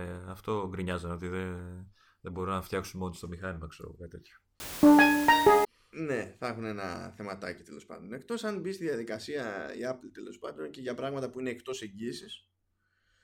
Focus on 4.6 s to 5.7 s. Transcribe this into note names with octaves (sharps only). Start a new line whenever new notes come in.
D4
G#5
A#5
G#4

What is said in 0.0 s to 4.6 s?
αυτό γκρινιάζανε ότι δεν, δεν μπορούν να φτιάξουν μόνο στο μηχάνημα ξέρω κάτι τέτοιο.